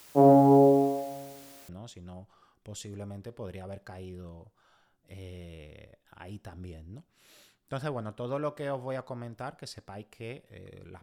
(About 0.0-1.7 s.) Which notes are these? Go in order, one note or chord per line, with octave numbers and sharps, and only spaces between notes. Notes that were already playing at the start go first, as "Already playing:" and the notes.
C#3